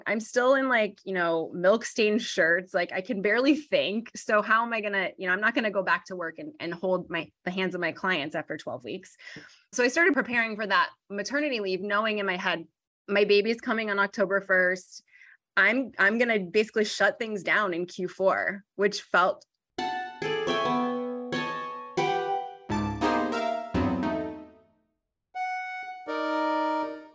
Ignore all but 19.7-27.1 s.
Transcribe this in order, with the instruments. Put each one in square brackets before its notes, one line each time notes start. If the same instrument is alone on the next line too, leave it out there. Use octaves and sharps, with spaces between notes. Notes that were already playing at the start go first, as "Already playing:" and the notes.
[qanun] F#5 A5
G#4 A4 D5
C#5 E5 G5 G#5
B3
C#5 D#5 G#5 A5
G4 B4 F#5 G5
[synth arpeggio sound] C#2 G#2 A5 D6
A#3 B3 D#4 G4 G#4 C5
A#4 E5 F5
E2 G2 F#3 B3 C4
A3 D#4
[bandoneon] F#5
D#4 A#4 D5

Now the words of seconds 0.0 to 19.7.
I'm still in like, you know, milk stained shirts. Like I can barely think. So how am I going to, you know, I'm not going to go back to work and, and hold my, the hands of my clients after 12 weeks. So I started preparing for that maternity leave, knowing in my head, my baby's coming on October 1st. I'm, I'm going to basically shut things down in Q4, which felt